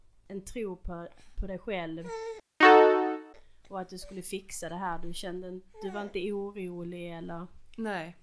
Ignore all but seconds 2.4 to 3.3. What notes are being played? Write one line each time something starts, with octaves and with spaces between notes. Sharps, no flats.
D#4 F#4 A4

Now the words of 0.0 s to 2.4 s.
en tro på, på dig själv